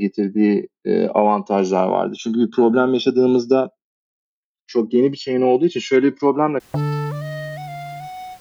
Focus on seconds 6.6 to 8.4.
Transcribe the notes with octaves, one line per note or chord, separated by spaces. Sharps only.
D3 A4
D5
D#5
F#5
F5
F#5